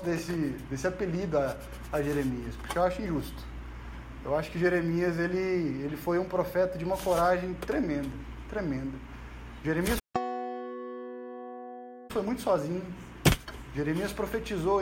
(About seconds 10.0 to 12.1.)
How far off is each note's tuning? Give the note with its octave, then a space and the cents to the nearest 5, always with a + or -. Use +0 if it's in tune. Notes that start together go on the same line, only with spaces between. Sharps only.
B3 +0 F#4 +0